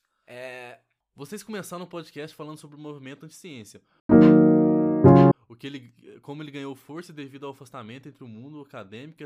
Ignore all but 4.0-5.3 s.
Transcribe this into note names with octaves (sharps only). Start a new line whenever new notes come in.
D#3 F#3 A#3 D#4
C#3 F#3 C#4 F4 G#4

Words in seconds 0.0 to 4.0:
É, Vocês começaram o podcast falando sobre o movimento anti-ciência,